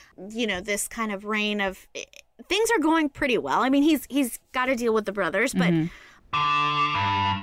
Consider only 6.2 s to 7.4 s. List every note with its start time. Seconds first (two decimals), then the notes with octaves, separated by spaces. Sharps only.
6.34 D3
6.95 G2